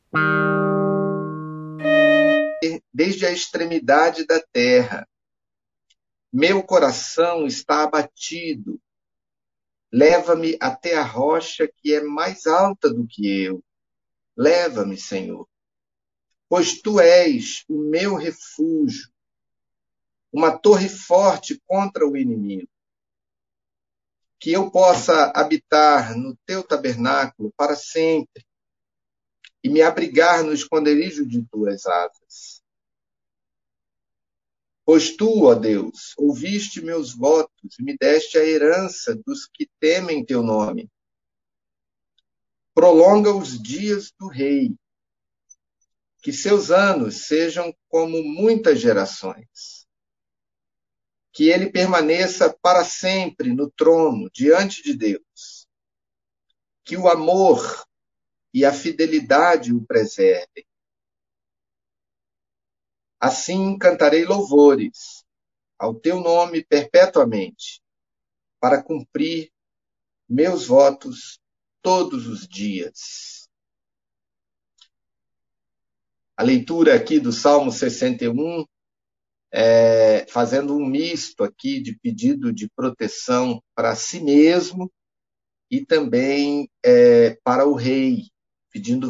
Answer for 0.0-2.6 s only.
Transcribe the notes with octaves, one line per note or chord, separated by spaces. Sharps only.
D#3 G3
D4 D#5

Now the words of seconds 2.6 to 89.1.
desde a extremidade da terra. Meu coração está abatido. Leva-me até a rocha que é mais alta do que eu Leva-me, Senhor, pois tu és o meu refúgio, uma torre forte contra o inimigo. Que eu possa habitar no teu tabernáculo para sempre e me abrigar no esconderijo de tuas asas. Pois tu, ó Deus, ouviste meus votos e me deste a herança dos que temem teu nome prolonga os dias do rei, que seus anos sejam como muitas gerações, que ele permaneça para sempre no trono, diante de Deus, que o amor e a fidelidade o preservem. Assim cantarei louvores ao teu nome perpetuamente, para cumprir meus votos todos os dias. A leitura aqui do Salmo 61, é, fazendo um misto aqui de pedido de proteção para si mesmo e também é, para o rei, pedindo